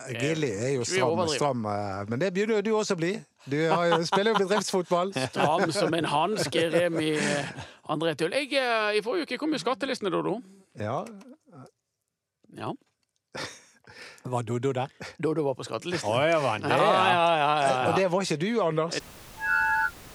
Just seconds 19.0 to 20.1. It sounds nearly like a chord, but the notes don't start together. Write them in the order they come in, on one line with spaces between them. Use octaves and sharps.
A5 G#6 F#6 F6